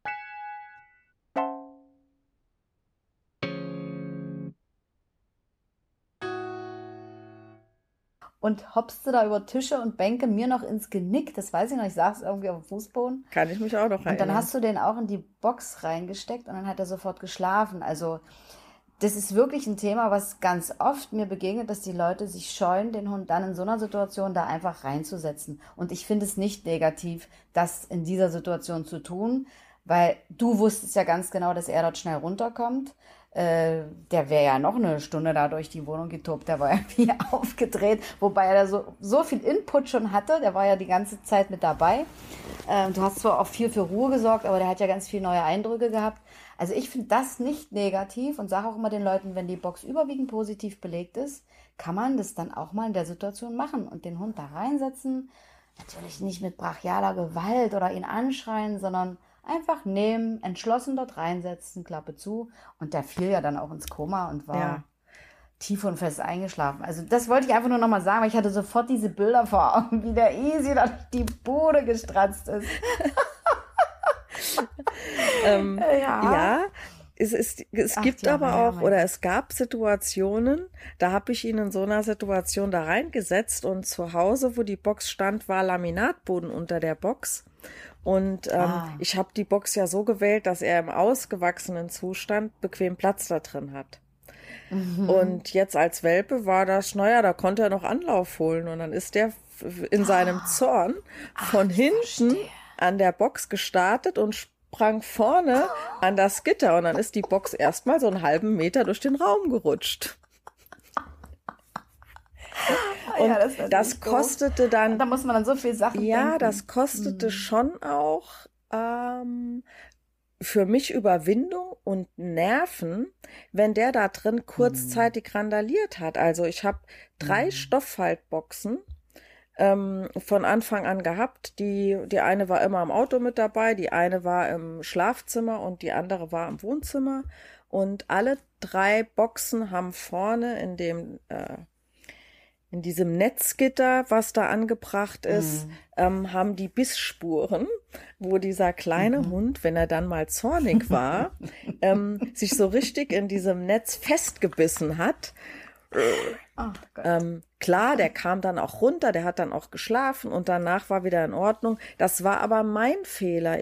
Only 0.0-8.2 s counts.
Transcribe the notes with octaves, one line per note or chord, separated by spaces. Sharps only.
G#5 F#6 B6 C#7 E7
C#4 C5 E5 F#5 A5 C6
D2 F3 C#4 G#4 C5 C#5
A2 F#4 D#6 G#6